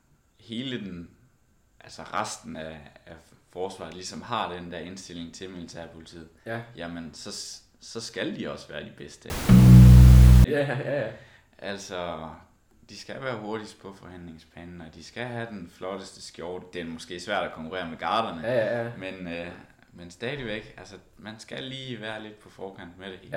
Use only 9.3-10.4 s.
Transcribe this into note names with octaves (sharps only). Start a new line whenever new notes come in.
B1 F#3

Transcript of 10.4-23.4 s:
ikke? Ja, ja, ja. Altså, de skal være hurtigst på forhandlingsbanen, og de skal have den flotteste skjorte. Det er måske svært at konkurrere med garderne, Ja, ja, ja. men, øh, men stadigvæk, altså, man skal lige være lidt på forkant med det hele.